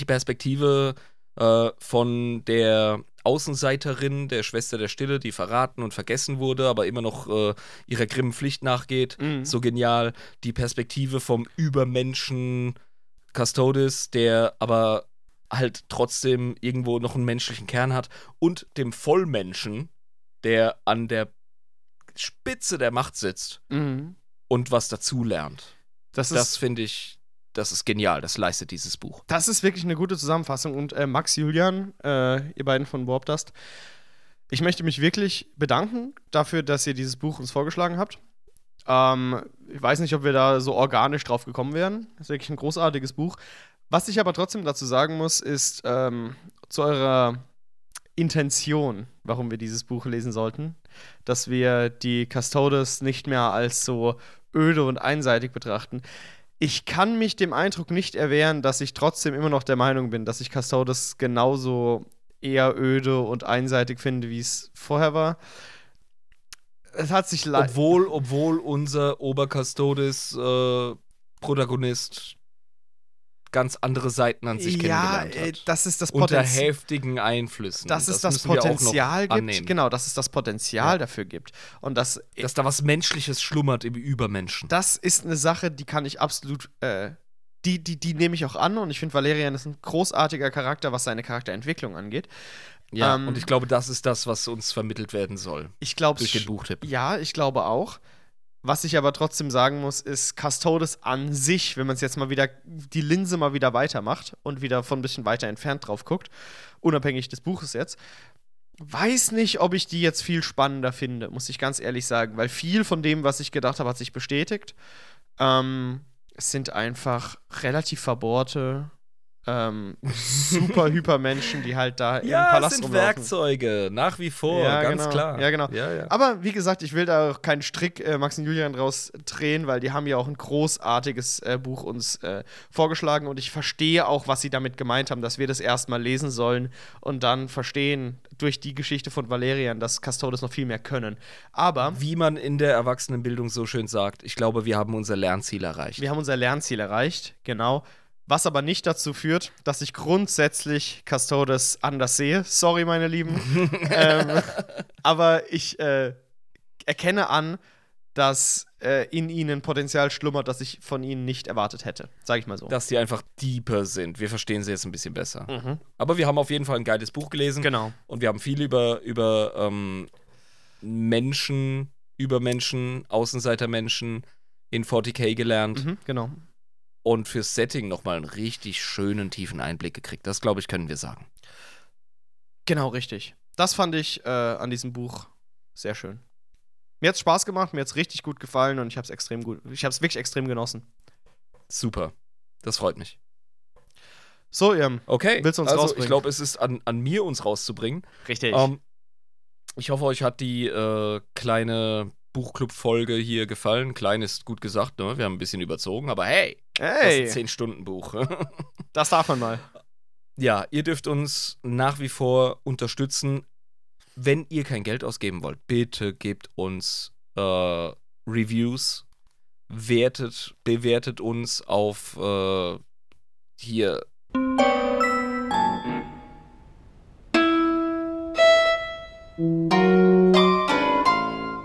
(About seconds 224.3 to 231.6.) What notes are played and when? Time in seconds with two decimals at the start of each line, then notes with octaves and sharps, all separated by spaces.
224.35 C4
224.58 B3 C4 B4 C#5 D5 G5
225.00 E6 B6
225.51 F#2 A#2 G#5 A5
225.84 B2 D#3
227.34 E4
228.36 E5
229.39 E3
229.71 F#3 F4 F#4 A#4
230.34 D#5 C6 D6
230.68 G#1 C#4 D4 B4
231.05 A1 F5 C6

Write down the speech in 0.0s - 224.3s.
Perspektive äh, von der Außenseiterin, der Schwester der Stille, die verraten und vergessen wurde, aber immer noch äh, ihrer grimmen Pflicht nachgeht, Mhm. so genial. Die Perspektive vom Übermenschen Custodes, der aber halt trotzdem irgendwo noch einen menschlichen Kern hat und dem Vollmenschen, der an der Spitze der Macht sitzt Mhm. und was dazulernt. Das Das finde ich, das ist genial. Das leistet dieses Buch. Das ist wirklich eine gute Zusammenfassung. Und äh, Max, Julian, äh, ihr beiden von Warpdust, ich möchte mich wirklich bedanken dafür, dass ihr dieses Buch uns vorgeschlagen habt. Ähm, ich weiß nicht, ob wir da so organisch drauf gekommen wären. Das ist wirklich ein großartiges Buch. Was ich aber trotzdem dazu sagen muss, ist ähm, zu eurer Intention, warum wir dieses Buch lesen sollten, dass wir die Custodes nicht mehr als so öde und einseitig betrachten. Ich kann mich dem Eindruck nicht erwehren, dass ich trotzdem immer noch der Meinung bin, dass ich Custodes genauso eher öde und einseitig finde, wie es vorher war. Es hat sich leider. Obwohl, obwohl unser Obercustodes äh, Protagonist ganz andere Seiten an sich ja, kennengelernt äh, hat. das ist das unter Potenzial. heftigen Einflüssen. Dass es das, wir auch noch Potenzial gibt, genau, dass es das Potenzial Ja. dafür gibt. Und das, Dass da was Menschliches schlummert im Übermenschen. das ist eine Sache, die kann ich absolut, äh, die, die, die nehme ich auch an und ich finde, Valerian ist ein großartiger Charakter, was seine Charakterentwicklung angeht. ja, ähm, und ich glaube, das ist das, was uns vermittelt werden soll. Ich glaube Durch den Buchtipp. Ja, ich glaube auch. Was ich aber trotzdem sagen muss, ist Custodes an sich, wenn man es jetzt mal wieder, die Linse mal wieder weitermacht und wieder von ein bisschen weiter entfernt drauf guckt, unabhängig des Buches jetzt, weiß nicht, ob ich die jetzt viel spannender finde, muss ich ganz ehrlich sagen, weil viel von dem, was ich gedacht habe, hat sich bestätigt. Ähm, es sind einfach relativ verbohrte, ähm, super Hypermenschen, die halt da im Ja, Palast sind rumlaufen. Werkzeuge, nach wie vor, Ja, ganz genau. klar. Ja, genau. Ja, ja. Aber wie gesagt, ich will da auch keinen Strick äh, Max und Julian draus drehen, weil die haben ja auch ein großartiges äh, Buch uns äh, vorgeschlagen und ich verstehe auch, was sie damit gemeint haben, dass wir das erstmal lesen sollen und dann verstehen durch die Geschichte von Valerian, dass Custodes noch viel mehr können. Aber Wie man in der Erwachsenenbildung so schön sagt, ich glaube, wir haben unser Lernziel erreicht. wir haben unser Lernziel erreicht, genau. Was aber nicht dazu führt, dass ich grundsätzlich Custodes anders sehe. Sorry, meine Lieben. ähm, aber ich äh, erkenne an, dass äh, in ihnen Potenzial schlummert, das ich von ihnen nicht erwartet hätte. Sag ich mal so. Dass die einfach deeper sind. Wir verstehen sie jetzt ein bisschen besser. Mhm. Aber wir haben auf jeden Fall ein geiles Buch gelesen. Genau. Und wir haben viel über, über ähm, Menschen, Übermenschen, Außenseitermenschen in 40k gelernt Mhm, genau. Und fürs Setting nochmal einen richtig schönen, tiefen Einblick gekriegt. Das, glaube ich, können wir sagen. Genau, richtig. Das fand ich äh, an diesem Buch sehr schön. Mir hat's Spaß gemacht, mir hat's richtig gut gefallen und ich hab's extrem gut, ich hab's wirklich extrem genossen. Super. Das freut mich. So, Irm. Okay. Willst du uns also, rausbringen? ich glaube, es ist an, an mir, uns rauszubringen. Richtig. Ähm, ich hoffe, euch hat die äh, kleine Buchclub-Folge hier gefallen. Klein ist gut gesagt, ne? Wir haben ein bisschen überzogen, aber hey, das ist hey, ein 10-Stunden-Buch. das darf man mal. ja, ihr dürft uns nach wie vor unterstützen. Wenn ihr kein Geld ausgeben wollt, bitte gebt uns äh, Reviews, wertet, bewertet uns auf äh, hier,